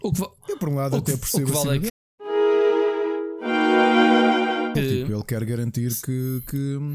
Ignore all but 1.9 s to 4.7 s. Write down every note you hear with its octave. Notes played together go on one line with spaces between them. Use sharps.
E4 G#4 A#4
A#3 D#4 F#4 B4 F5 G5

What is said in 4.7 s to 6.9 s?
Dele, tipo, ele quer garantir que, que,